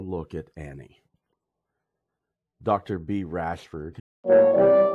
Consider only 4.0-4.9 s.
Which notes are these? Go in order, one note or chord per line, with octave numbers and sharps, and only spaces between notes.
A2 F#3 A#3 C#5
C3 E3 G3 D5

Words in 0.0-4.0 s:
look at Annie. Dr. B. Rashford